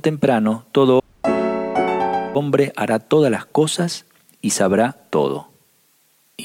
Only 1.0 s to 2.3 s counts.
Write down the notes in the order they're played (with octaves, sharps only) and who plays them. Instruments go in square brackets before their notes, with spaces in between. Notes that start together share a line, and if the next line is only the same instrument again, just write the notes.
[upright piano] F#3 A3 C#4 [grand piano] E5
[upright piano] F#3 A3 C#4 [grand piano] F#5
[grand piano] A5
G5
G5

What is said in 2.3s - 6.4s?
hombre hará todas las cosas y sabrá todo. Y